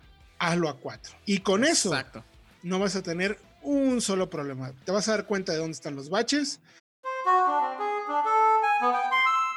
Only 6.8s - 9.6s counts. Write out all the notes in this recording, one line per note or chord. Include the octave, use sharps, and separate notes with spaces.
C5
F#4
D4
C4
G#4
D4
A4
G#5
B3
G5
C6
E6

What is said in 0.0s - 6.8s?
hazlo a 4. Y con eso Exacto. no vas a tener un solo problema. Te vas a dar cuenta de dónde están los baches,